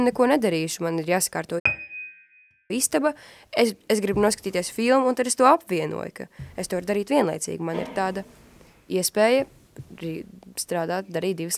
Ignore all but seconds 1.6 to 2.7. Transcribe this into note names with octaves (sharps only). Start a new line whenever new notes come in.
D#7